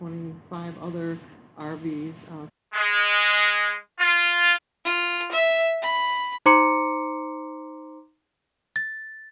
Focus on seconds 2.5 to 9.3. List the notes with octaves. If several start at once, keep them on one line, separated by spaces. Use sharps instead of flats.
G#3
F4
F4
E5
B5
D#4 C5 A#5 C6 D6 C#7
A6